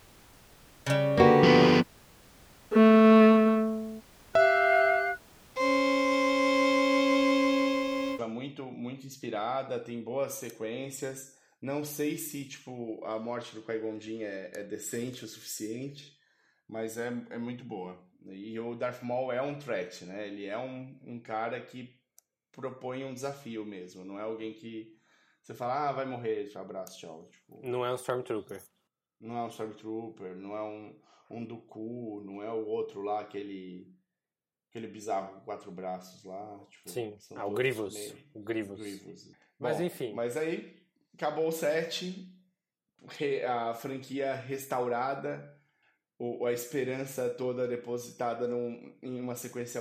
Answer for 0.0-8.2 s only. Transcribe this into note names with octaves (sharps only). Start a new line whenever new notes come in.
C#3 G3
D3 A#3 F#4 G4 B4
F3 B3
A3
G4 E5 F5 F#6
C#4 C5